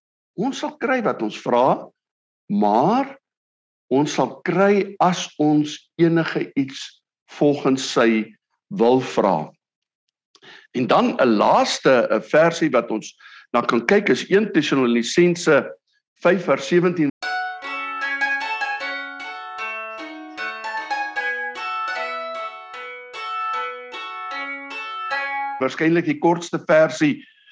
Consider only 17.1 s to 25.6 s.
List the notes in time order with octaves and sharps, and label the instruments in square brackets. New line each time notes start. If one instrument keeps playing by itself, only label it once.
[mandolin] A3 F#5
C#4 F#4 A4
C#4 G#5
G#5
F#4 A5
A4
G#5
C#4 F#5
F#4 A4
A3
D#4 F#4
A3 F#5
A5
D#4 F#4
G#5
B3 G#5
F#4 A4
F#5
B3 E5
F#4 A4
B3
F#4 A4
B3
F#4 A4
C#4
F#4 A4
C#4 G#5